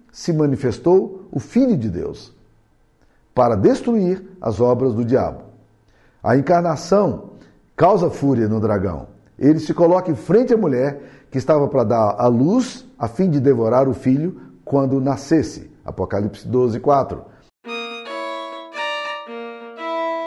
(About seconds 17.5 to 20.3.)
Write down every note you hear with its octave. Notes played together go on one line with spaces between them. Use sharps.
A#3 D#6
E4 C#5
D5 A#5
A#3
E4 E5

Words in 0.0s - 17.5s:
se manifestou o Filho de Deus, para destruir as obras do diabo. A encarnação causa fúria no dragão. Ele se coloca em frente à mulher que estava para dar a luz a fim de devorar o filho quando nascesse. Apocalipse 12, 4.